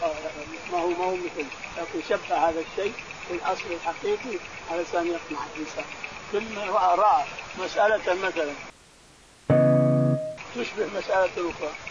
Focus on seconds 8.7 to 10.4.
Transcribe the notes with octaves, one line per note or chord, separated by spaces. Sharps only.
C#3 E3 B3 D#5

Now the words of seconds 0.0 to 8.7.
ما هو ما هو مثل. لكن شبه هذا الشيء في الأصل الحقيقي علشان يقنع الإنسان. كل ما راى مسألة مثلا